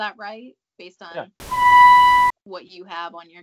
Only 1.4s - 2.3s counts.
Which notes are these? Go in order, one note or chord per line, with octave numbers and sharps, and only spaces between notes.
B5